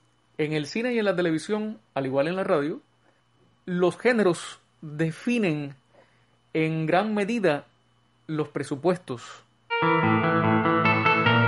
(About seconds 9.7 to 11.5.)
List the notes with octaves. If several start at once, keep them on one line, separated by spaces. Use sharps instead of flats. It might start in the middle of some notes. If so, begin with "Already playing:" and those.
Already playing: A#4
E3
A2
E3
A2
E3
A2 A4
E3 A4
A#2 A#4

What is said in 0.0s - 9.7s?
En el cine y en la televisión, al igual en la radio, los géneros definen en gran medida los presupuestos